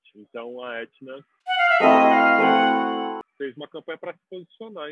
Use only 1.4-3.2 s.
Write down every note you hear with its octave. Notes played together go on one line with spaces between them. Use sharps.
F#5
F5
E5
A3 C4 E4 A4 D#5
F#5
F5
A3 C4 E4 A4 F#5 G#5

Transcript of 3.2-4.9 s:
fez uma campanha para se posicionar